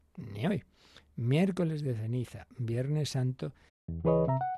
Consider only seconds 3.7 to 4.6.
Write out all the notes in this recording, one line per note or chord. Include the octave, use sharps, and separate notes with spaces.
E2
C#2 E3 G#4 B4 C#5 D#5
C3 E5 A#5
F#5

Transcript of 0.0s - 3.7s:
ni hoy. Miércoles de ceniza, Viernes Santo,